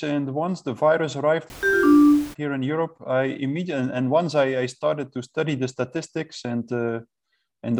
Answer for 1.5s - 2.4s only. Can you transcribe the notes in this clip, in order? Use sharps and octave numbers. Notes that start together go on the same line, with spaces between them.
G4
F4
D4